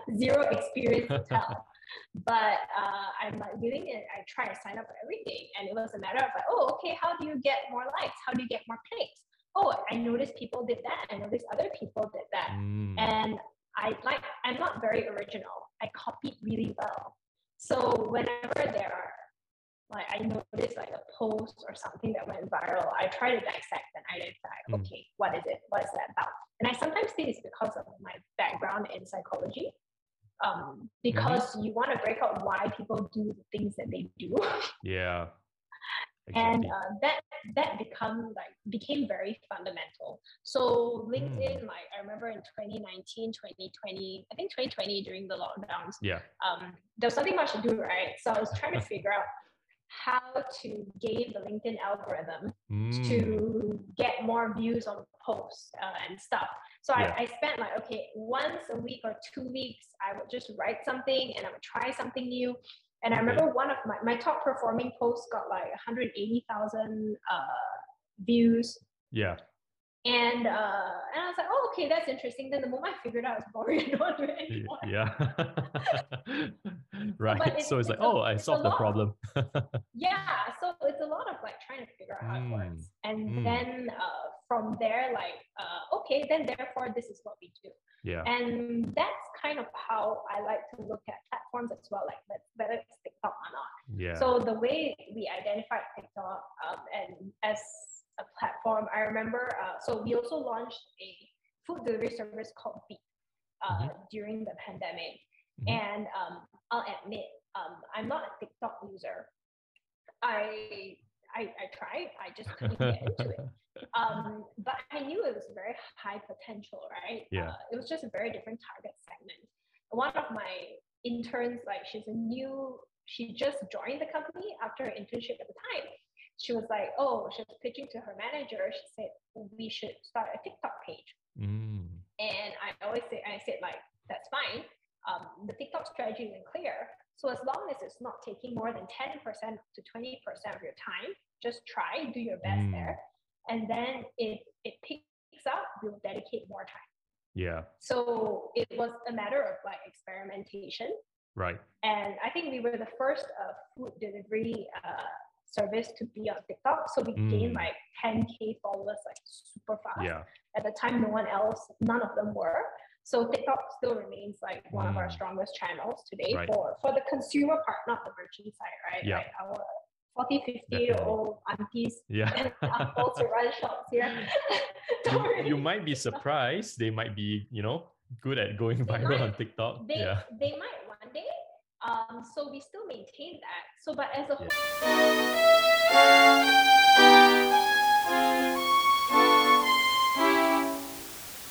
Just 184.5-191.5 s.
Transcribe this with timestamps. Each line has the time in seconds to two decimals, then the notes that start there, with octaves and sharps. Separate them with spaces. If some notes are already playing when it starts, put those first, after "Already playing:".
Already playing: D5
184.84 B3 D#4 F#4 A4 D#5
185.37 E5
185.91 C#4 F#4 A4 F5
186.44 G5
186.97 B3 D#4 G4
187.50 G#5
188.04 C4 F4 G#4 G#5
188.58 C#6
189.10 B3 D4 F4 A4 C#6
189.64 C6
190.17 C#4 E4 G4